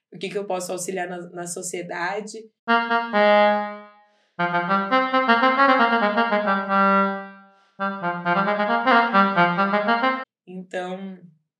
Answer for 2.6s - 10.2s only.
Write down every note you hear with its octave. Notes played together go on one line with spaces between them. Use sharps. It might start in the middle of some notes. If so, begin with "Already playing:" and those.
A#3
A#3
G#3
F3
F3
G3
C4
C4
A#3
C4
C#4
C4
A#3
A#3
G#3
A#3
G#3
G3
G3
G3
F3
F3
G3
G#3
G#3
A#3
C4
A#3
G3
F3
G3
G#3
A#3
C4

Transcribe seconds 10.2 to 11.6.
Então,